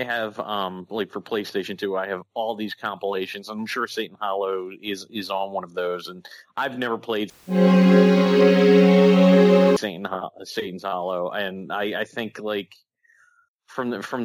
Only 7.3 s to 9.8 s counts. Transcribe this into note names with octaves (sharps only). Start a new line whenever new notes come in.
F#3 C4 C#4 G#4 C5 C#5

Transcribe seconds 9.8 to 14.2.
Satan, Satan's Hollow. And I, I think like, from the from